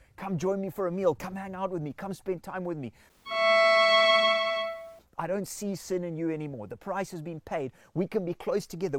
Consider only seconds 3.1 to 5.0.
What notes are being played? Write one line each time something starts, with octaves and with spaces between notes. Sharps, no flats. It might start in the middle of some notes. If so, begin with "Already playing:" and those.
E5 C#6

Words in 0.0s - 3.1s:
Come join me for a meal. Come hang out with me. Come spend time with me.